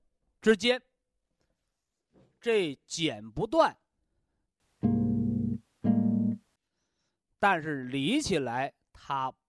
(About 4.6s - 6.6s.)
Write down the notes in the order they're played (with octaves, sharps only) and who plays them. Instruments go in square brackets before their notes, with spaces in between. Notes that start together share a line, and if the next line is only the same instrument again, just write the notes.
[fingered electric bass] C2 G#2 A#3
A2 G3 G#3 A#3